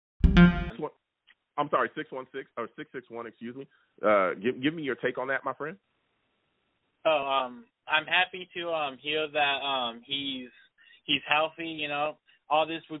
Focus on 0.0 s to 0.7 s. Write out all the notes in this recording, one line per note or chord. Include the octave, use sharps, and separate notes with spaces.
G3
F3